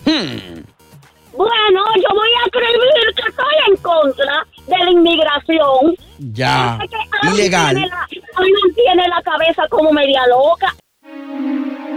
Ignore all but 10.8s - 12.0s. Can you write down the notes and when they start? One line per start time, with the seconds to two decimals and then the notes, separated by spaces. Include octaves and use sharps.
11.02 C#4 D#4
11.30 C4 D4
11.58 C4 D4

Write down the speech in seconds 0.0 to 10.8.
Bueno, yo voy a escribir que estoy en contra de la inmigración. Ya. Ilegal. Tiene la, tiene la cabeza como media loca.